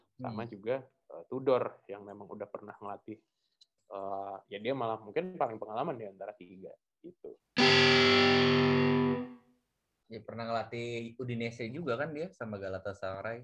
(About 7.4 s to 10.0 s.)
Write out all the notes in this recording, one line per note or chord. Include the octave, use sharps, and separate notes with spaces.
B3 G4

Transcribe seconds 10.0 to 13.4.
Ya pernah ngelatih Udinese juga kan dia sama Galatasaray.